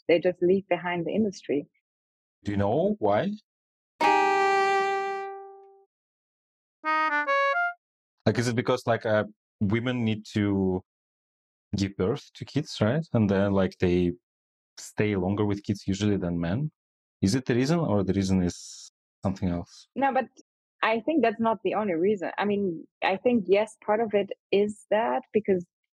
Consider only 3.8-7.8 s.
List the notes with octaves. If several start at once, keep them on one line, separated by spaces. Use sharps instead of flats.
D#4 G4 G#4
D#4
D4
C#5
F5